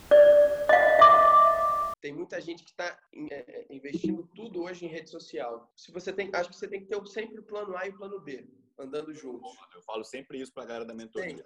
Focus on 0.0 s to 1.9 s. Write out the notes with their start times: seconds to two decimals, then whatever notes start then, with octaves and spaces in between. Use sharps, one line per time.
0.11 D5
0.69 D#5 F5
0.99 E5 D6